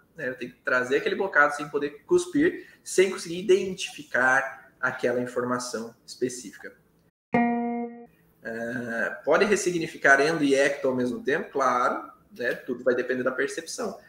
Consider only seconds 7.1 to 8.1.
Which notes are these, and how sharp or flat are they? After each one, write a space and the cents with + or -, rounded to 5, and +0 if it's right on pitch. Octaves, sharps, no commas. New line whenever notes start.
A#3 +30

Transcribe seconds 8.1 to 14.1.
Uh, pode ressignificar endo e ecto ao mesmo tempo? Claro, né? tudo vai depender da percepção.